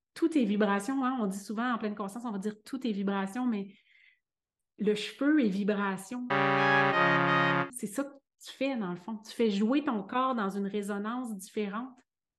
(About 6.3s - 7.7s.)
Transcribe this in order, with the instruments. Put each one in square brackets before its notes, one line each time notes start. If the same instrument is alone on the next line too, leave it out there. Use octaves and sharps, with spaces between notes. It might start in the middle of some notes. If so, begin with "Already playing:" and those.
Already playing: [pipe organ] C#3 G3
G#5
C#3 F3 D#5
D#5